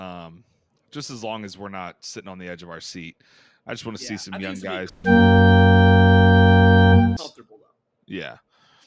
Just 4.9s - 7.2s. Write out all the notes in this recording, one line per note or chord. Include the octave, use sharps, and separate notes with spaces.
F#2 A#3 G5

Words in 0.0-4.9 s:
Um, just as long as we're not sitting on the edge of our seat. I just want to yeah, see some young guys.